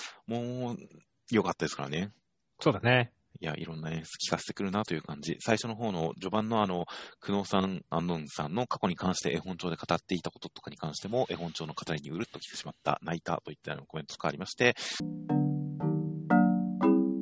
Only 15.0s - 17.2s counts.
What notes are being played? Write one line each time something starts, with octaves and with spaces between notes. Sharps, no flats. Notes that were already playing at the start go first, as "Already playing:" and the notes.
Already playing: E3 G3 A#3 D4
D3 F#3 B3 D4
D#3 F#3 A#3 D#4 G4
F#3 A#3 D4
G3 C4 E4 G#4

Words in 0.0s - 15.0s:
もう、良かったですからね。そうだね。いや、いろんな演出聞かせてくるなという感じ。最初の方の序盤のあの、久能さん、アンノンさんの過去に関して絵本帳で語っていたこととかに関しても、絵本帳の語りにうるっと来てしまった、泣いたといったようなコメントとかありまして、